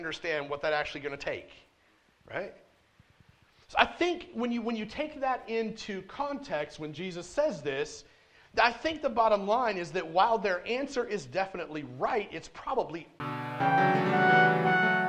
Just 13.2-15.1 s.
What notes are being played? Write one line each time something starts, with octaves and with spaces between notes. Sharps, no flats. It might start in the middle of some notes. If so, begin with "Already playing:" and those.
Already playing: B2 D3
C#3 E3 G5
D3 F#3
A3
G3
F#5
F#3
E3 G3
F#3 A3 F#5
F#3 A3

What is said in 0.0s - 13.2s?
understand what that's actually going to take. Right? So I think when you, when you take that into context, when Jesus says this, I think the bottom line is that while their answer is definitely right, it's probably